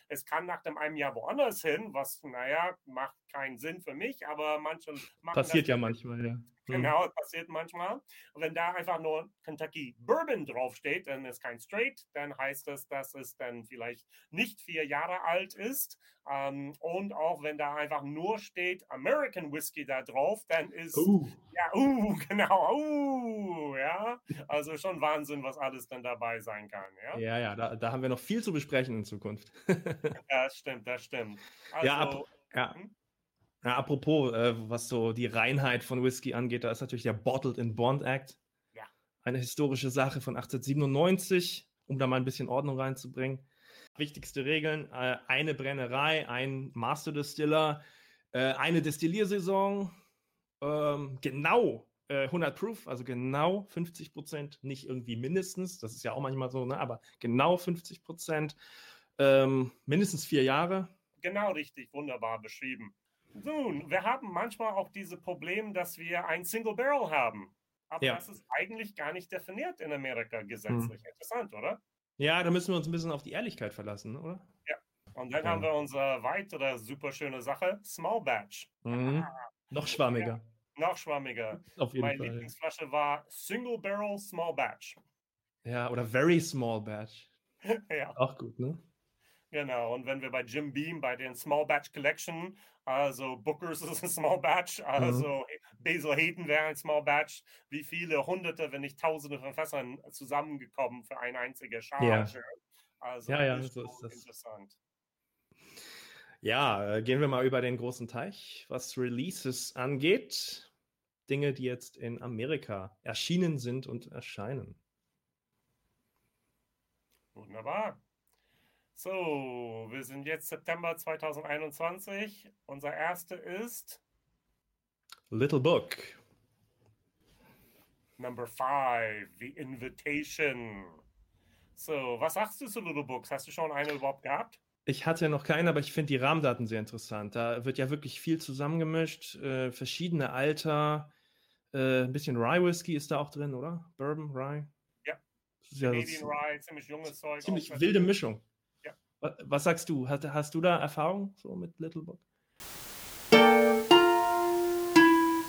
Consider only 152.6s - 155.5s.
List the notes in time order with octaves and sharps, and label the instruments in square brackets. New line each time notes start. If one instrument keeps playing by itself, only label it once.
[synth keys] A#3 D5 G5 [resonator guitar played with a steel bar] A4
[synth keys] F4 [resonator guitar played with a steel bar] A#5
[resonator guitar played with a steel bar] E4